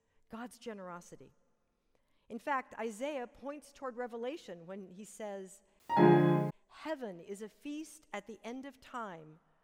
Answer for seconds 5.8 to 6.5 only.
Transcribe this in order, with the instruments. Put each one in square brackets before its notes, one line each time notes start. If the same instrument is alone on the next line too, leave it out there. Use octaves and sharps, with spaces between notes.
[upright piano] A#5
D3 F3 G#3 G#5